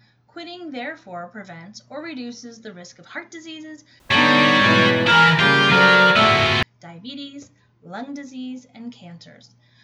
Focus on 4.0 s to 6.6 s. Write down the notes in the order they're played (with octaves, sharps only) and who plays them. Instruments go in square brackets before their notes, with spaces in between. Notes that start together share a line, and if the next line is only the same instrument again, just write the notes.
[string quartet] D3 B3 D#4 [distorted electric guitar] G3 [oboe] C#5
[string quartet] G#2 B2 E3
[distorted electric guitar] E3 E4 [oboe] A#4 [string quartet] G#5 A#5 B5
[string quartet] C#3 G3 A#3 [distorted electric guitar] F4 [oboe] G4
[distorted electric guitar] F#3 [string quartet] A4 C5 D5 [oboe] A#4
[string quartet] A2 F#4 G#4 [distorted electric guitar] B3 F4 [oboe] E5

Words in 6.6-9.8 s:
diabetes, lung disease, and cancers.